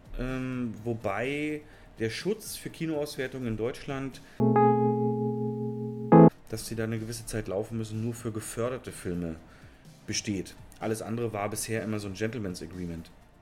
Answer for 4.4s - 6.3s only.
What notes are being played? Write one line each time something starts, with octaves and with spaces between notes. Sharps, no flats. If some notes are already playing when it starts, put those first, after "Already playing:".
Already playing: B2 A3 C4 G#4
G#4
E3 A3 C4 G#4